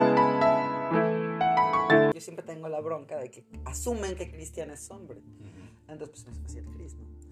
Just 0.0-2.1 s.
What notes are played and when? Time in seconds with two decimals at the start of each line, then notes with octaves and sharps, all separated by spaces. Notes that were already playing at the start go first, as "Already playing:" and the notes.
Already playing: C#3 G#3 B3 E4 A5
0.17 B5
0.41 E5
0.91 E3 A3 E4
1.41 F#5
1.57 B5
1.73 C#6
1.89 D3 A3 E4 A6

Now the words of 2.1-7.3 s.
Yo siempre tengo la bronca de que asumen que Cristian es hombre. Entonces, pues me hacía Chris, ¿no?